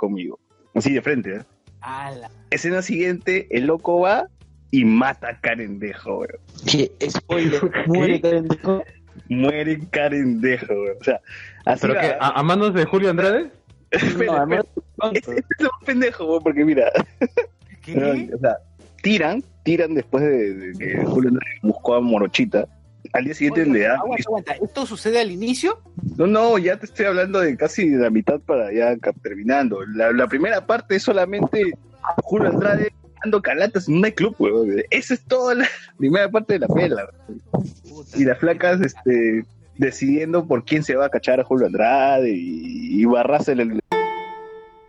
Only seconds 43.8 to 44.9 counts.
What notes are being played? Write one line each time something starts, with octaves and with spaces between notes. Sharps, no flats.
A4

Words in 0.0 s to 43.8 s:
conmigo. Así de frente, ¿eh? Ala. Escena siguiente, el loco va y mata a Karen Dejo, güey. Que spoiler, muere Karen Dejo. Muere Karen Dejo, güey. O sea, así ¿Pero va. qué? ¿A, a manos de Julio Andrade? Espera, No, Este este es un pendejo, güey, porque mira, ¿Qué? o sea, tiran, tiran después de, de que Julio Andrade buscó a Morochita. Al día siguiente Oye, le dan aguanta, aguanta. ¿Esto sucede al inicio? No, no, ya te estoy hablando de casi la mitad para ya terminando. La, la primera parte es solamente Julio Andrade dando calatas en un nightclub, weón. Esa es toda la primera parte de la pela. Y las flacas, este, decidiendo por quién se va a cachar a Julio Andrade y, y Barraza, el, el,